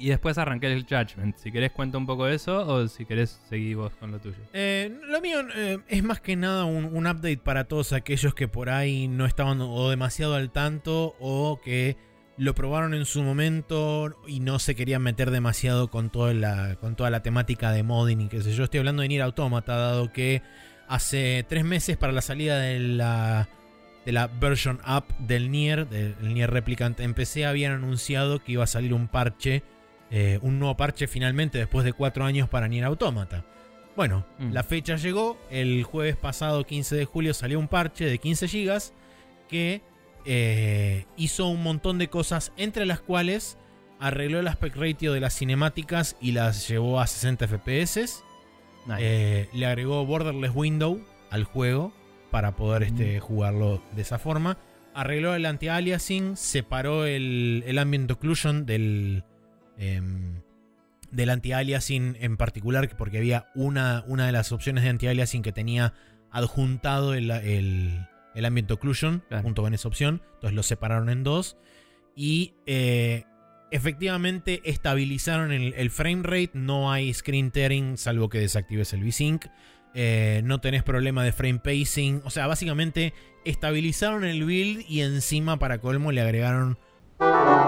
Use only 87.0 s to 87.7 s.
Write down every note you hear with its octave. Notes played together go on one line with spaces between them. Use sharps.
E3 G4 B4
F#4 A4
C#3
D4 F#4